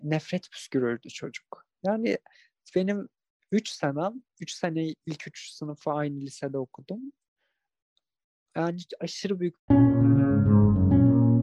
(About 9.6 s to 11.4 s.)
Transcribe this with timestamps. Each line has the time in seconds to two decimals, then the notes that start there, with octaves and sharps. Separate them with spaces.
9.70 A#2 C#4
9.85 A#2
10.01 C#3
10.15 C#3
10.30 G#2
10.46 G#2
10.61 F#1
10.76 F#2
10.91 A#2 C#4
11.06 A#2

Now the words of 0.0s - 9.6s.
nefret püskürürdü çocuk. Yani benim 3 senem, 3 sene ilk 3 sınıfı aynı lisede okudum. Yani aşırı büyük